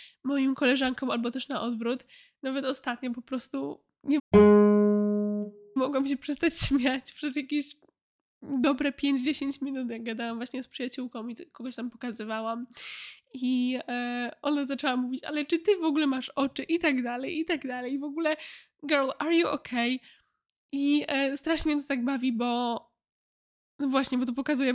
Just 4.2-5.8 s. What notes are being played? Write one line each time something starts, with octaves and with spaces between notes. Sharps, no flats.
G#3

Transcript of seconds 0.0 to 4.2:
moim koleżankom, albo też na odwrót. Nawet ostatnio po prostu nie